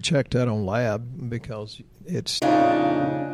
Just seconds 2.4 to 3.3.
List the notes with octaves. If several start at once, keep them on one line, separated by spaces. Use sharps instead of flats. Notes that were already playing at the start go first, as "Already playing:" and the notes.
F2 A#2 C#3 D4 D#4